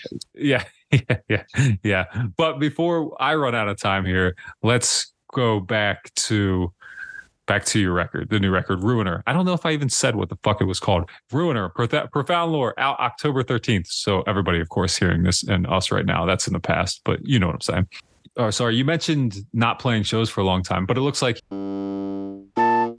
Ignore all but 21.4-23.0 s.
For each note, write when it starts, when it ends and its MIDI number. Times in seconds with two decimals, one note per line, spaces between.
21.51 22.43 43
22.57 22.88 46
22.57 22.83 81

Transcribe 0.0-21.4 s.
That, yeah, yeah, yeah, yeah. But before I run out of time here, let's go back to back to your record, the new record, Ruiner. I don't know if I even said what the fuck it was called. Ruiner, Prof- Profound Lore, out October 13th. So everybody, of course, hearing this and us right now, that's in the past, but you know what I'm saying. Oh, sorry, you mentioned not playing shows for a long time, but it looks like